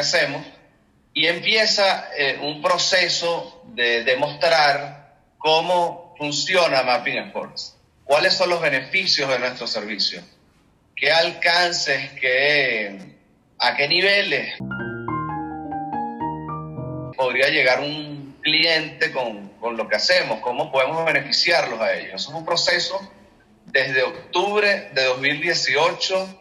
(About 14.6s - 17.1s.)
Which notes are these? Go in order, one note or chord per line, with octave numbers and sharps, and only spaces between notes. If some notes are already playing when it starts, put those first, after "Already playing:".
Already playing: C2
F6
A#2 G6
D#2 C6
G#5
D#3
G5
D4
G5
A#3 G#5
D#2 A#5
D#3 D6
F1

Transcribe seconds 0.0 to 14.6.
hacemos y empieza eh, un proceso de demostrar cómo funciona Mapping Sports, cuáles son los beneficios de nuestro servicio, qué alcances, qué, a qué niveles